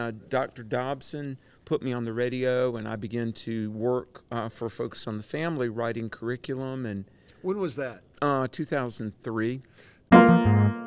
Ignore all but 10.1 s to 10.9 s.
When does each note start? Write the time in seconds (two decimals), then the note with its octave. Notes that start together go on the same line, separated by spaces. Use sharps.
10.12 F#3 A#3 F4 A#4
10.29 F3
10.45 G#2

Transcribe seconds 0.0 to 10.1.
uh, Dr. Dobson put me on the radio, and I began to work uh, for Focus on the Family, writing curriculum, and When was that? uh, 2003.